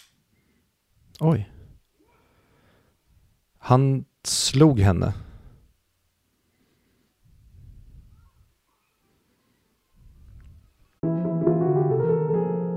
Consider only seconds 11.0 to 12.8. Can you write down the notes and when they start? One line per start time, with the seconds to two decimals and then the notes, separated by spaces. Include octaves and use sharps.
11.03 E3 E4
11.18 F3
11.25 E4
11.32 E3
11.41 E4
11.46 E3 F4
11.61 F#4
11.68 D3
11.76 G4
11.90 C3 A4
11.99 A#4
12.04 E3 A4
12.19 D#3
12.29 A4
12.33 F3 G#4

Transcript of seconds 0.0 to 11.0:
Oj. Han slog henne.